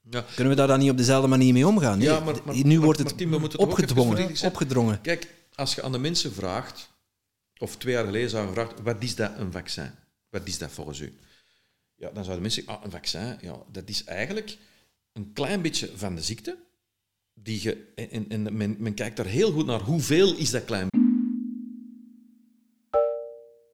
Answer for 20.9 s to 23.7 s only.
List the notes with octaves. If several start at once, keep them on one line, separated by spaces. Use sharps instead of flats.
A3 B3 D4
A#4 D5 G5 E6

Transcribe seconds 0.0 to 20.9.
Ja. Kunnen we daar dan niet op dezelfde manier mee omgaan? Nee, Ja, maar- maar- nu wordt het opgedwongen. opgedrongen. Kijk, als je aan de mensen vraagt, of twee jaar geleden zou je gevraagd, wat is dat een vaccin? Wat is dat volgens u? Ja, dan zouden mensen zeggen, ah, een vaccin, ja, dat is eigenlijk een klein beetje van de ziekte. Die je, en en men, men kijkt daar heel goed naar hoeveel is dat klein